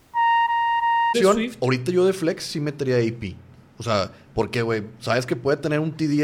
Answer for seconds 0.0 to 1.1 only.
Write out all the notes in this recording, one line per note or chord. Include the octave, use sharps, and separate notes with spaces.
A#5
A#5
A#5